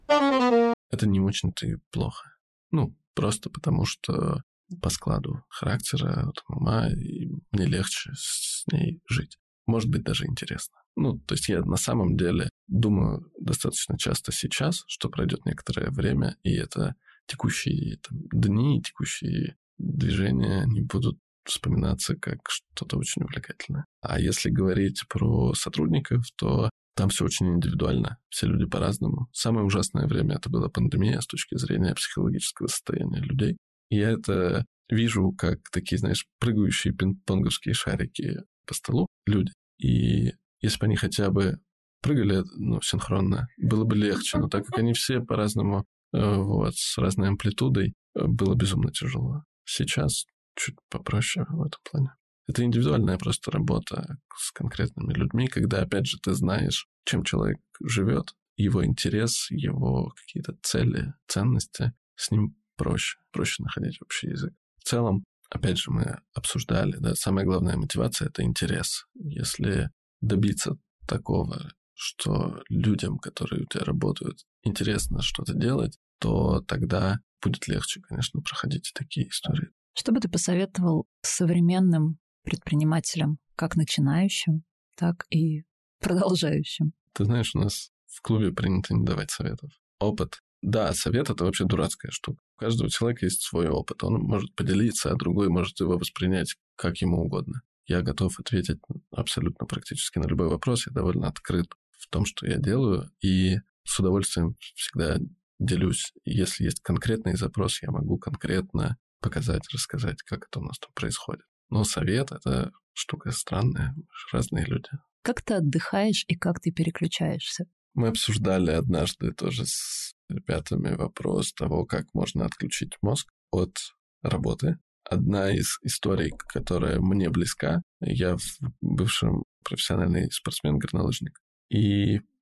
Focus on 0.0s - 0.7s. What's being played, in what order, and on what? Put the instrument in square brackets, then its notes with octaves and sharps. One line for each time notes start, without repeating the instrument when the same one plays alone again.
[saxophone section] D4
C#4
C4
B3
A#3